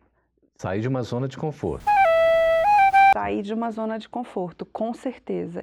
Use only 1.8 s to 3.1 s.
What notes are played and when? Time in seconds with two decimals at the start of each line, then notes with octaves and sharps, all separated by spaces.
1.87 G#5
1.97 G5
2.05 E5
2.64 G#5
2.79 G5
2.93 G5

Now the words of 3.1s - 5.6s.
Sair de uma zona de conforto, com certeza.